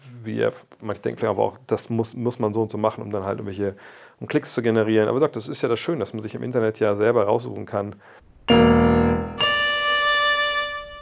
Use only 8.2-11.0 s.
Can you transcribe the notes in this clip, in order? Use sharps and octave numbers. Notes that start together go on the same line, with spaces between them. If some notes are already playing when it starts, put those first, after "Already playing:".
E1 A#3 F7
D5 F7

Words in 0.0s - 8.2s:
wie er, manche denken vielleicht auch, das muss, muss man so und so machen, um dann halt irgendwelche um Klicks zu generieren. Aber sagt, das ist ja das Schöne, dass man sich im Internet ja selber raussuchen kann,